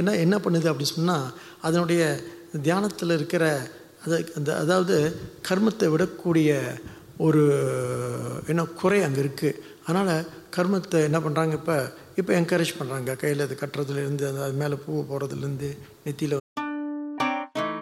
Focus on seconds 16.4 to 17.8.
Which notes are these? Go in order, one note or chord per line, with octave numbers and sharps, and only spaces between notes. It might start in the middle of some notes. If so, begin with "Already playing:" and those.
D4
C4 D4 C#5 D5 G5 A#5
E3 A3 D#4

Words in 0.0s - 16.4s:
என்ன என்ன பண்ணுது அப்படி சொன்னால் அதனுடைய தியானத்தில் இருக்கிற அது அந்த அதாவது கர்மத்தை விடக்கூடிய ஒரு என்ன குறை அங்கே இருக்குது அதனால் கர்மத்தை என்ன பண்ணுறாங்க இப்போ இப்போ என்கரேஜ் பண்ணுறாங்க கையில் அது கட்டுறதுலேருந்து அந்த அது மேலே பூ போடுறதுலேருந்து நெத்தியில்